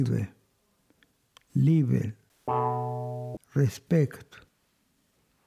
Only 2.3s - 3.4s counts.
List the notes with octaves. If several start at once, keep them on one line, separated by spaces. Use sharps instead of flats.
B2 A4 G5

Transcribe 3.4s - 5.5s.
Respekt.